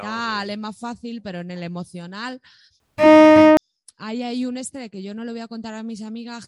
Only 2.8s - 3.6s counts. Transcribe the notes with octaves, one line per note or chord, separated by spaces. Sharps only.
D#4